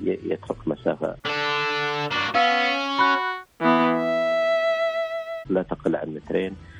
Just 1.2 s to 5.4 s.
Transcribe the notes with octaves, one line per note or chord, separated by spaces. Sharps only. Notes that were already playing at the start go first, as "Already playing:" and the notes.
D3 D4 A4
A#3 D4 F#4
B3 C#4 F5 E6
F#4 B5 F#6
E3 B3
E5